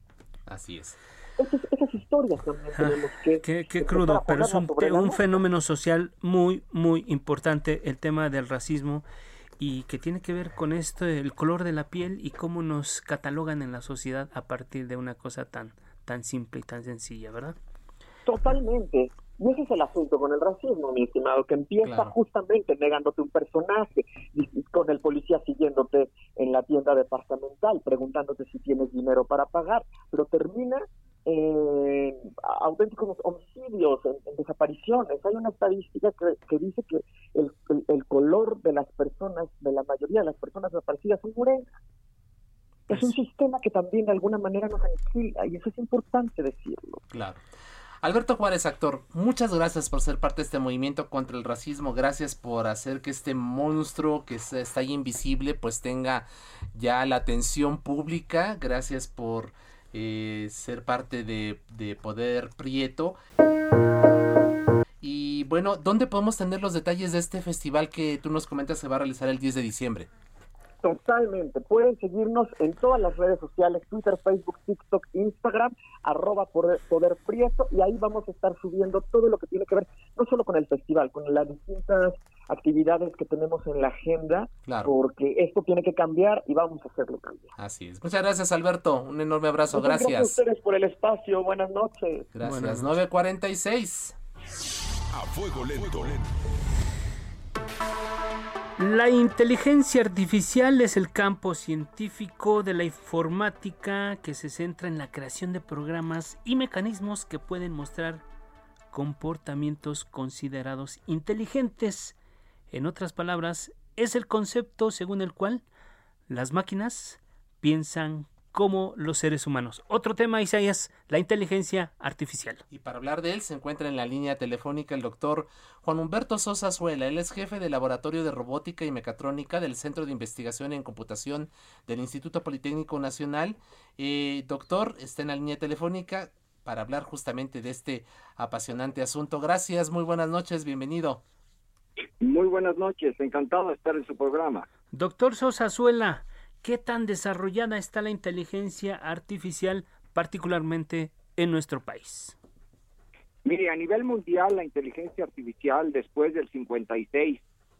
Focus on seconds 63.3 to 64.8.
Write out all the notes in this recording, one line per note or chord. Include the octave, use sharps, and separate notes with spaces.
D#4
A#2
D#4
D#4
A#2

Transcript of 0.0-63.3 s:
Así es. Esas, historias también tenemos que... Qué, crudo, pero es un, un fenómeno social muy, muy importante el tema del racismo y que tiene que ver con esto, el color de la piel y cómo nos catalogan en la sociedad a partir de una cosa tan, tan simple y tan sencilla, ¿verdad? Totalmente. Y ese es el asunto con el racismo, mi estimado, que empieza justamente negándote un personaje, y con el policía siguiéndote en la tienda departamental, preguntándote si tienes dinero para pagar, pero termina en auténticos homicidios, en, desapariciones. Hay una estadística que, dice que el, el, color de las personas, de la mayoría de las personas desaparecidas son morenas. Es un sistema que también de alguna manera nos aniquila y eso es importante decirlo. Claro. Alberto Juárez, actor, muchas gracias por ser parte de este movimiento contra el racismo. Gracias por hacer que este monstruo que está ahí invisible pues tenga ya la atención pública. Gracias por eh, ser parte de, de Poder Prieto.